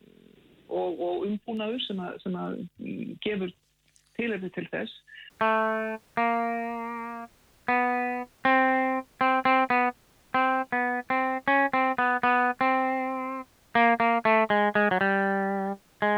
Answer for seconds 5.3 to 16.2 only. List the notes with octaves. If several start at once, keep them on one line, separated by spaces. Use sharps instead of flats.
A3
A#3
B3
C4
C4
C4
B3
C4
B3
C4
C#4
C4
B3
B3
C4
A#3
A#3
A3
G#3
G#3
F#3
G3
G#3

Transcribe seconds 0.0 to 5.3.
og, og umbúnaður sem að, sem að gefur tilhefni til þess